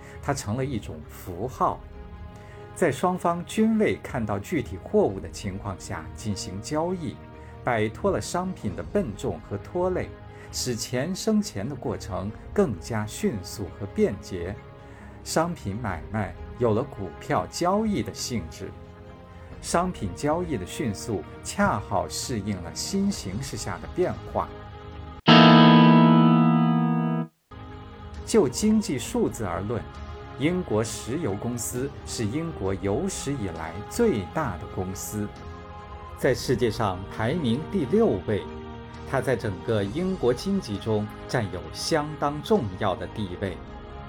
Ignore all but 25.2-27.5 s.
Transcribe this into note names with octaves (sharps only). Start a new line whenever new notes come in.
E3 A#3 B3 D#4 E4 A4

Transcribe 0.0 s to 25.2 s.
它成了一种符号，在双方均未看到具体货物的情况下进行交易，摆脱了商品的笨重和拖累，使钱生钱的过程更加迅速和便捷，商品买卖有了股票交易的性质。商品交易的迅速，恰好适应了新形势下的变化。